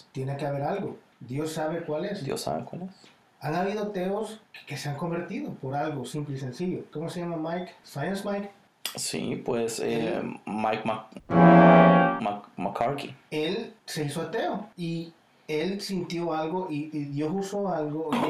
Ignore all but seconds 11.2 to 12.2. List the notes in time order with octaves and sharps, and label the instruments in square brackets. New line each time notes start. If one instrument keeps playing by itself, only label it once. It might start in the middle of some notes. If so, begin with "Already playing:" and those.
[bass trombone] E2 [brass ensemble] E3 [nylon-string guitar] F3 [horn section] A#3 C#4 G4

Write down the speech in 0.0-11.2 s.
Tiene que haber algo. Dios sabe cuál es. Dios sabe cuál es. Han habido teos que se han convertido por algo simple y sencillo. ¿Cómo se llama Mike? Science Mike. Sí, pues eh, Mike